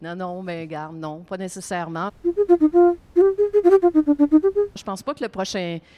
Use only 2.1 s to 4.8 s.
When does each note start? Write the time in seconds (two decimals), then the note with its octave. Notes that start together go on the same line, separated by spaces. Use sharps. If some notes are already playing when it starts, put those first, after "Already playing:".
2.24 F4
2.36 G#4
2.49 F4
2.60 D#4
2.73 F4
3.16 F4
3.21 G4
3.38 G#4
3.53 G#4
3.64 F4
3.70 G4
3.82 F4
3.94 D#4
4.06 D4
4.19 D4
4.31 D#4
4.43 G4
4.55 G#4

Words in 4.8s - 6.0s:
Je pense pas que le prochain,